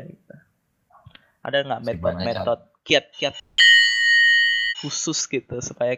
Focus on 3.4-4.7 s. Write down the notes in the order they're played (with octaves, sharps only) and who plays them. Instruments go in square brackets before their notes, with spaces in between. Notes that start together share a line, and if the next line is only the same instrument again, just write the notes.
[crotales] A#6 B6 F#7 G7